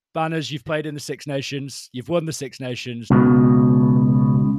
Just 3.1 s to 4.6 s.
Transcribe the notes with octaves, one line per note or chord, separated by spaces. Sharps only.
C#2 B2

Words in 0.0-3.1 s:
Banners, you've played in the Six Nations, you've won the Six Nations.